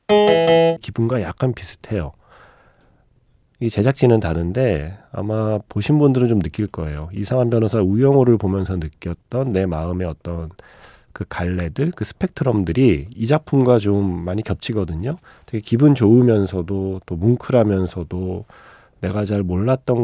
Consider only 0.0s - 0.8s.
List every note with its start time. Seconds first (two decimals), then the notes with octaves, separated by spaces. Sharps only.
0.10 G#3
0.28 E3
0.48 E3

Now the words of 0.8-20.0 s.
기분과 약간 비슷해요. 이 제작진은 다른데 아마 보신 분들은 좀 느낄 거예요. 이상한 변호사 우영우를 보면서 느꼈던 내 마음의 어떤 그 갈래들, 그 스펙트럼들이 이 작품과 좀 많이 겹치거든요. 되게 기분 좋으면서도 또 뭉클하면서도 내가 잘 몰랐던